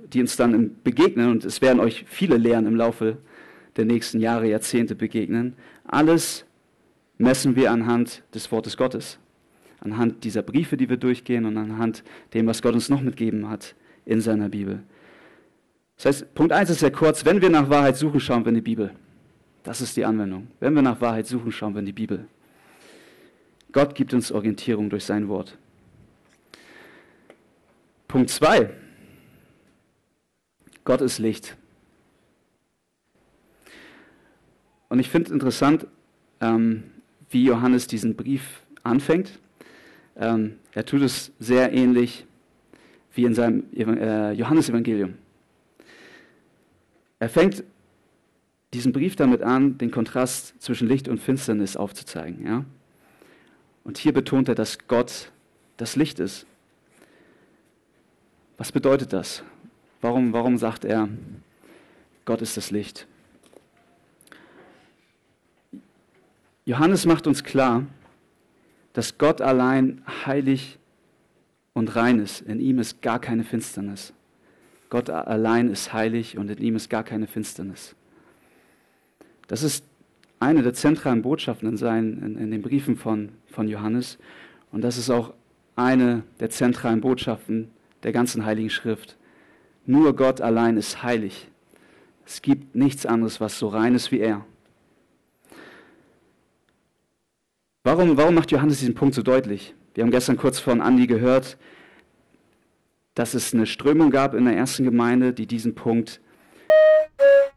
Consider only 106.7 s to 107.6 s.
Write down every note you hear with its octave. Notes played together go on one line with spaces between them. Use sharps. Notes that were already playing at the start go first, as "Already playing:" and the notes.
Already playing: D#5
C#5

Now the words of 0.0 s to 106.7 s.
die uns dann begegnen, und es werden euch viele Lehren im Laufe der nächsten Jahre, Jahrzehnte begegnen, alles messen wir anhand des Wortes Gottes, anhand dieser Briefe, die wir durchgehen und anhand dem, was Gott uns noch mitgeben hat in seiner Bibel. Das heißt, Punkt 1 ist sehr kurz, wenn wir nach Wahrheit suchen, schauen wir in die Bibel. Das ist die Anwendung. Wenn wir nach Wahrheit suchen, schauen wir in die Bibel. Gott gibt uns Orientierung durch sein Wort. Punkt 2. Gott ist Licht. Und ich finde es interessant, ähm, wie Johannes diesen Brief anfängt. Ähm, er tut es sehr ähnlich wie in seinem äh, Johannesevangelium. Er fängt diesen Brief damit an, den Kontrast zwischen Licht und Finsternis aufzuzeigen. Ja? Und hier betont er, dass Gott das Licht ist. Was bedeutet das? Warum, warum sagt er, Gott ist das Licht? Johannes macht uns klar, dass Gott allein heilig und rein ist. In ihm ist gar keine Finsternis. Gott allein ist heilig und in ihm ist gar keine Finsternis. Das ist eine der zentralen Botschaften in, seinen, in, in den Briefen von, von Johannes. Und das ist auch eine der zentralen Botschaften der ganzen Heiligen Schrift. Nur Gott allein ist heilig. Es gibt nichts anderes, was so rein ist wie er. Warum, warum macht Johannes diesen Punkt so deutlich? Wir haben gestern kurz von Andi gehört, dass es eine Strömung gab in der ersten Gemeinde, die diesen Punkt